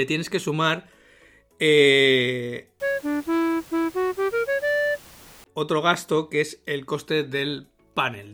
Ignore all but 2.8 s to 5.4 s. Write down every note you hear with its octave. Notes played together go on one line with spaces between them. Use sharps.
C#5
D4
E4
E4
F#4
G4
A#4
C#5
D5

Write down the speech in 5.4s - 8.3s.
otro gasto que es el coste del panel,